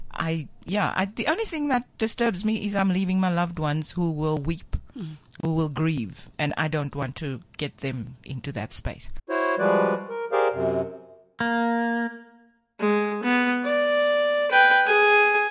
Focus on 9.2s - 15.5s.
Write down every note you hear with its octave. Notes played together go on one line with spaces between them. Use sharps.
E4 F#4 C5 C#5
F3 G3 G#3 F#4 B4 D5
A#4
G4 G#4 A#4 C5 D5 F5
F#2 C3
A#3
G#3
B3
D5
B4 G5
G#4 G#5